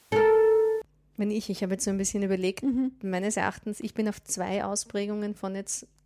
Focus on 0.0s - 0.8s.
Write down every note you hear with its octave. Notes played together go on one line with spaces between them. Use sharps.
A4 A#4